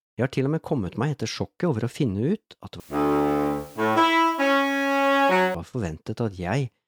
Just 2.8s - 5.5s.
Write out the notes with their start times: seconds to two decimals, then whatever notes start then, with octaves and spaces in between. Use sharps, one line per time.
2.90 D2
3.77 A2
3.96 E4
4.39 C#4
5.29 F#3